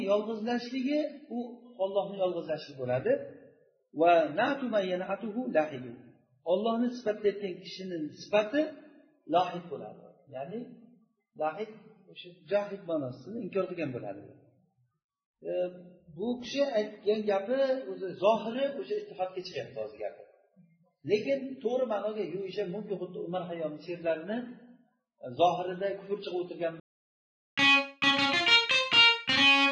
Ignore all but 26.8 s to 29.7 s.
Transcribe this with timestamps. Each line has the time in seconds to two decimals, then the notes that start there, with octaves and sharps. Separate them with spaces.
27.59 C#4
28.04 C#4
28.19 C#4
28.33 F4
28.48 A#4
28.71 C5
28.93 A#4
29.29 C4
29.37 C#4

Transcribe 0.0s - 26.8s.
yolg'izlashligi u ollohni yolg'izlashlik bo'ladi. Va ollohni sifatlayotgan kishini sifati lohid bo'ladi. Ya'ni lahid o'sha jahid ma'nosini inkor qilgan bo'ladi. Bu kishi aytgan gapi o'zi zohiri o'sha ittifoqga chiqyapti hozir gapi. Lekin to'g'ri ma'noga yuvishi mumkin xuddi umar hayomni she'rlarini e, zohirida kufr chiqib o'tirgani